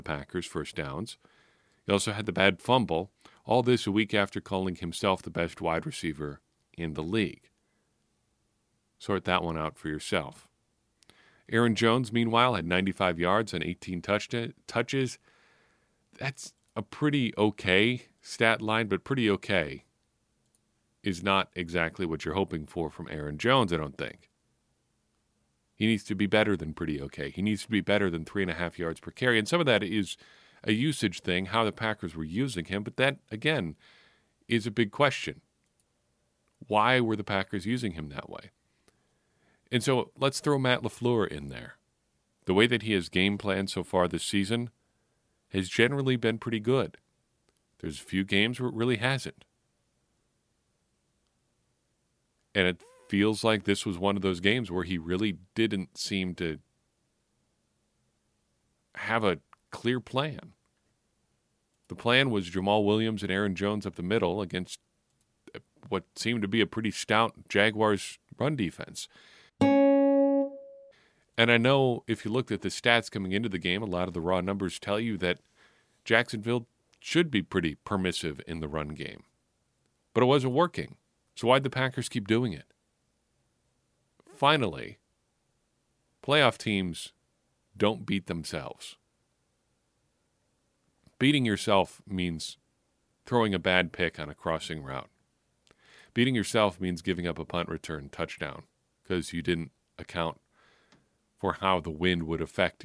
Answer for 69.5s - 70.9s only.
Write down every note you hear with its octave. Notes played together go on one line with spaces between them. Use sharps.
C#4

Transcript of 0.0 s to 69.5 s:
Packers first downs. He also had the bad fumble, all this a week after calling himself the best wide receiver in the league. Sort that one out for yourself. Aaron Jones, meanwhile, had 95 yards and 18 touch touches. That's a pretty okay stat line, but pretty okay is not exactly what you're hoping for from Aaron Jones, I don't think. He needs to be better than pretty okay. He needs to be better than three and a half yards per carry. And some of that is a usage thing, how the Packers were using him. But that, again, is a big question. Why were the Packers using him that way? And so let's throw Matt LaFleur in there. The way that he has game planned so far this season has generally been pretty good. There's a few games where it really hasn't. And it feels like this was one of those games where he really didn't seem to have a clear plan. The plan was Jamaal Williams and Aaron Jones up the middle against uh, what seemed to be a pretty stout Jaguars run defense.